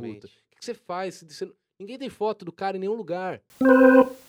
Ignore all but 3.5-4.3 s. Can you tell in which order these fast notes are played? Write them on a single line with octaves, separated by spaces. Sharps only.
C4 C5 B4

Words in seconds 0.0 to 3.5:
Exatamente. O que, que você faz? Você- Ninguém tem foto do cara em nenhum lugar.